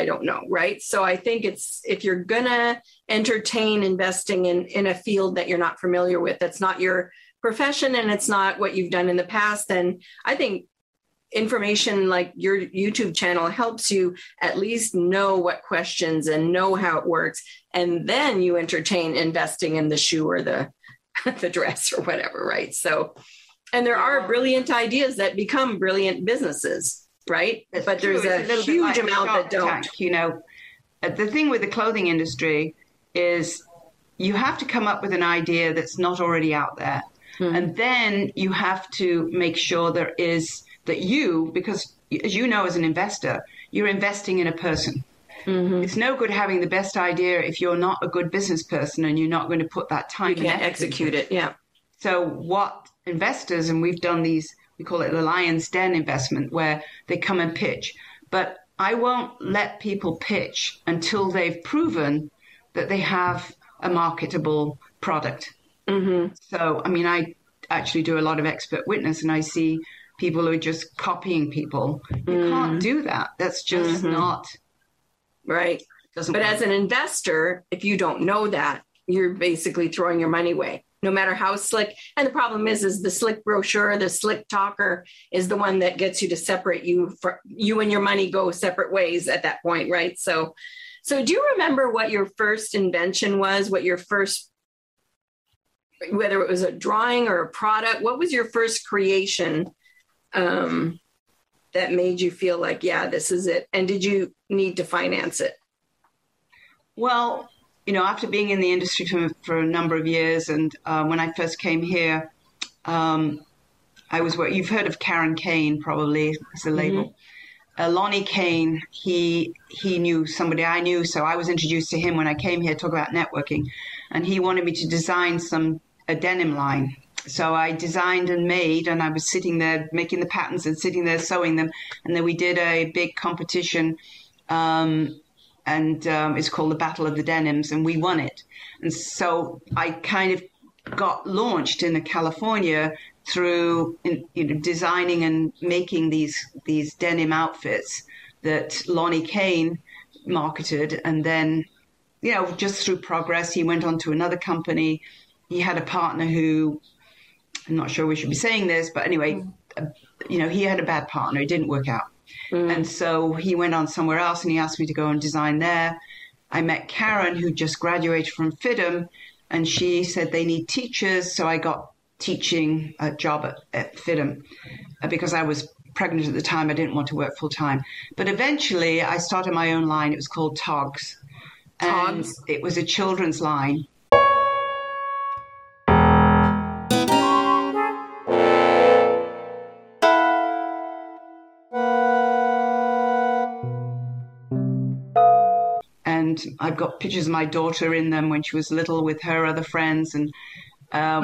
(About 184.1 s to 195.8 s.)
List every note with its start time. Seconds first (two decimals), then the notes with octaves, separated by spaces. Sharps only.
184.12 C#5
185.88 E1
186.90 B3 E4
187.08 C#4 G4 D#5 A#5
187.21 C6 C#6
187.73 G#4 A4
188.28 F2 A#2 A4 B4
190.02 E4 A4 F5 F#5
191.74 A#3 B4 F#5
193.63 B2
194.51 C3 G3
195.16 A4 B4 F5 D#6